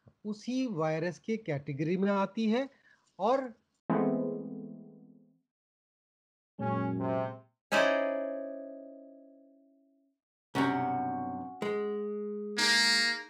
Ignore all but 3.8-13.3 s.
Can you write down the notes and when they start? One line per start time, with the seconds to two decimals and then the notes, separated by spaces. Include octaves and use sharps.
3.90 E3 G#3 A3 B3 C4
6.59 F#2 A#2 G#3 C#4
6.98 C3
7.72 C#4 D#4 E4 C5 D5 D#5
10.55 B1 G2 C3 C#4 F#4 F#5
11.62 G#3
12.58 A#3 D#4 G#4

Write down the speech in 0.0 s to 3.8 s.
उसी वायरस के कैटेगरी में आती है और